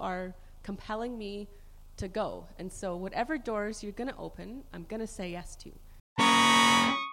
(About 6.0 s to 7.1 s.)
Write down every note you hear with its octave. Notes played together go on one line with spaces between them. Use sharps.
A#3 C#4 A#5 B5 C#6 D#6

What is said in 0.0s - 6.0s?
are compelling me to go. And so, whatever doors you're going to open, I'm going to say yes to.